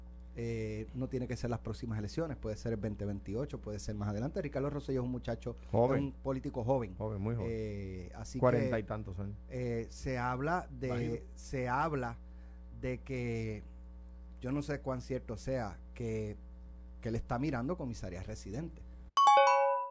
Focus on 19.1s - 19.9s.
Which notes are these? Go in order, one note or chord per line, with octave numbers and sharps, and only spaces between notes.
C#6
G#5
C#5
B5